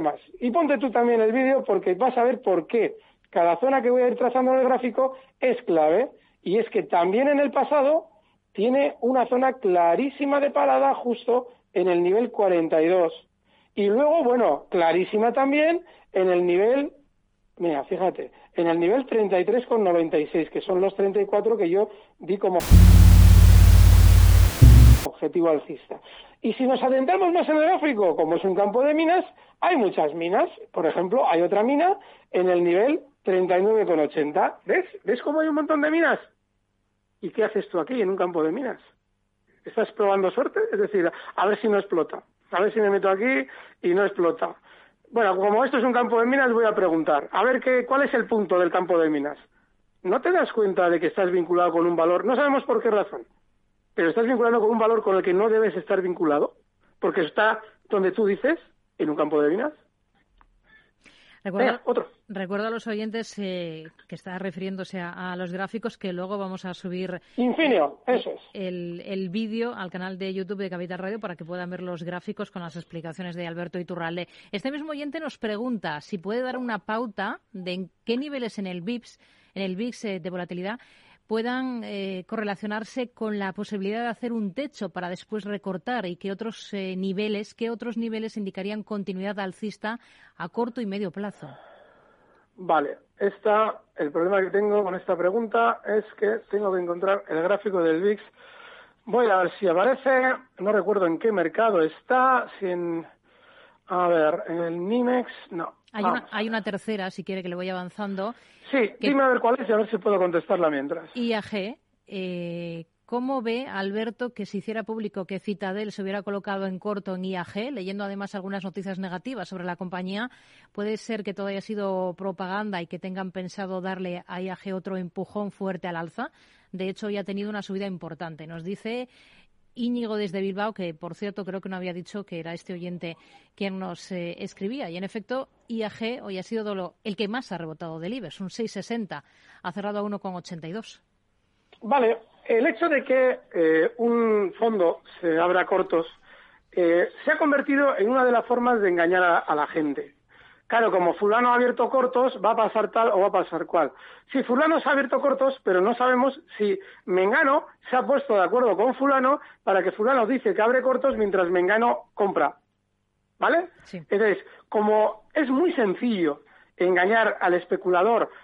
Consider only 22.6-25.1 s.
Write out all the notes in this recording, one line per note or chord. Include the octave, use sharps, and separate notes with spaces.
G#1 F2
B1 A2 C3